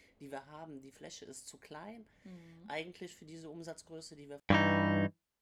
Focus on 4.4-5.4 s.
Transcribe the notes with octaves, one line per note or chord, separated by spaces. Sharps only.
G2 E3 D#4